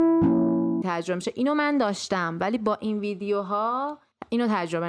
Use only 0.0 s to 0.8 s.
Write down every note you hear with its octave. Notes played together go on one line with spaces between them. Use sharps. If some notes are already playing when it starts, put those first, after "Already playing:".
Already playing: E4
F3 A#3 C#4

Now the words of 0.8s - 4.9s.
تجربه میشه. اینو من داشتم ولی با این ویدیوها اینو تجربه